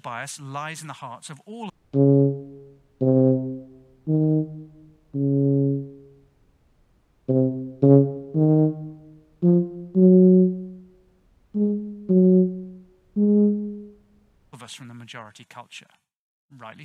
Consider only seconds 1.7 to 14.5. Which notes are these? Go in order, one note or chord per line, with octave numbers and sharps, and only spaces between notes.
C#3
C3
D#3
C#3
C3
C#3
D#3
F3
F#3
G#3
F#3
G#3